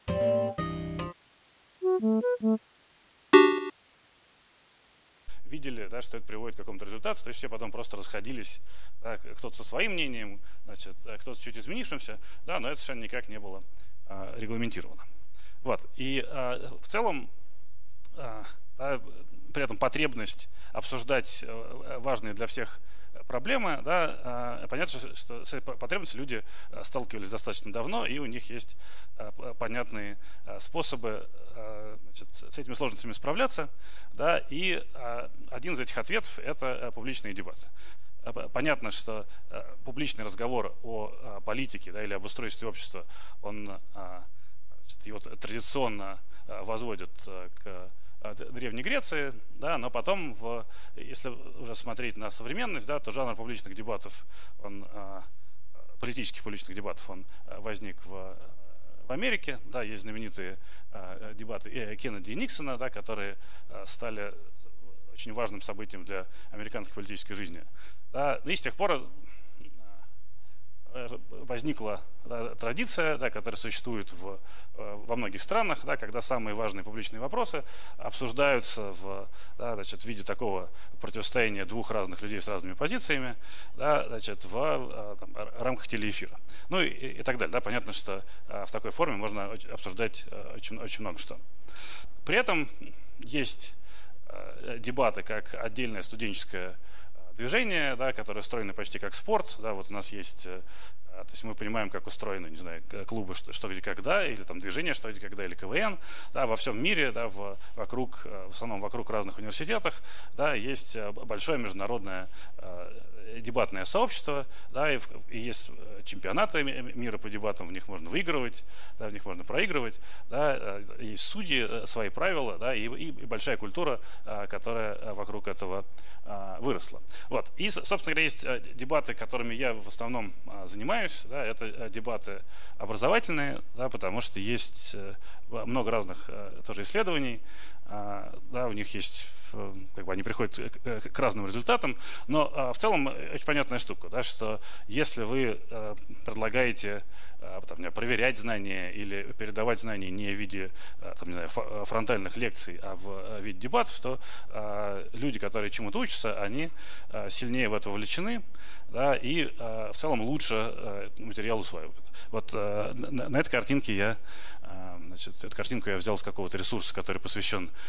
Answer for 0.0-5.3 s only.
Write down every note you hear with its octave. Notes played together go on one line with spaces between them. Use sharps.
E2 G#2 F3 G3 C4
A2 A#3
D1 G2 E3 D#5
F3
F#4
A3
B4
A3
D4 F#4 G4